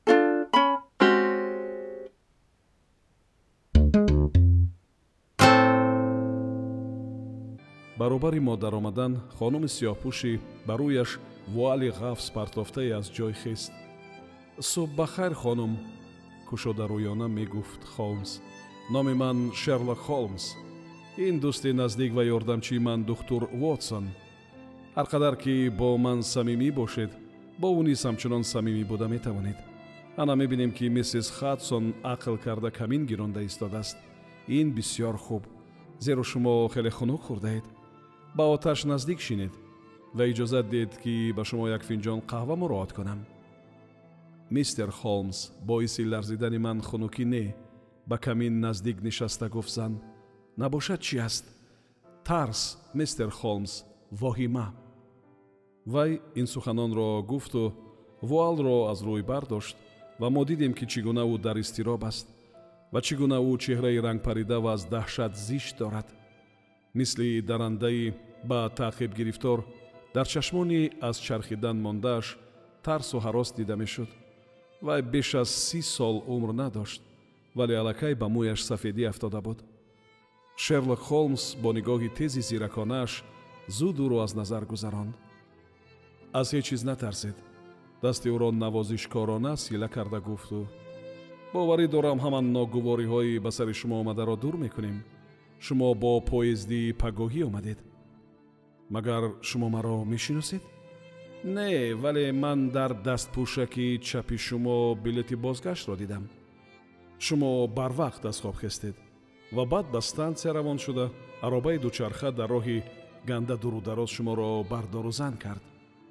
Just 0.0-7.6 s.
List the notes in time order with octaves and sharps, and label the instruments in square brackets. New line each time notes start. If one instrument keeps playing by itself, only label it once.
[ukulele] D4 F4 A4
C#4 B5
[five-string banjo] G#3 C4 C#4 F#4 G4
[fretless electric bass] D2
G#3
D2
F2
[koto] A2 C4 A4